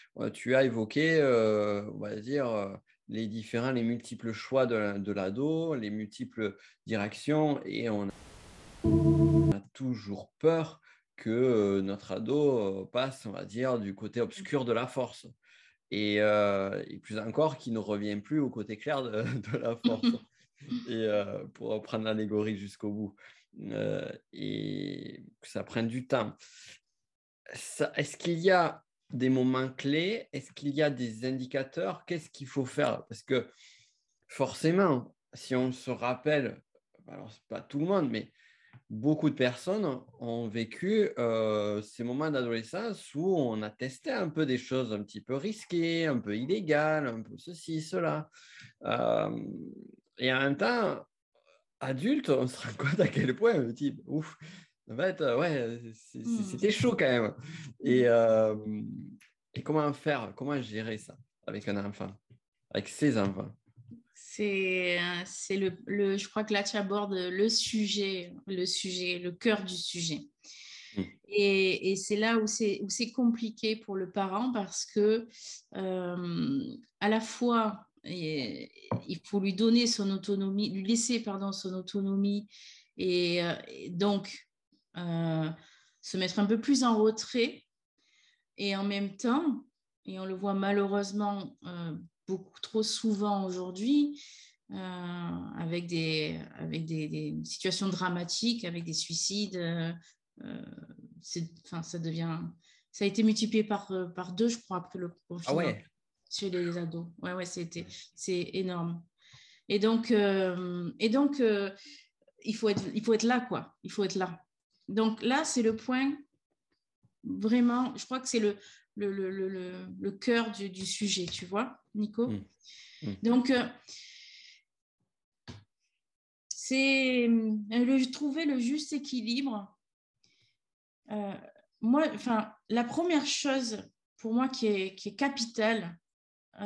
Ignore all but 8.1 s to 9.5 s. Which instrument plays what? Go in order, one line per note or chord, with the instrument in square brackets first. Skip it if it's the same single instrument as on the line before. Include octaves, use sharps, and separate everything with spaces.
[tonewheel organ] F2 D3 A3 E4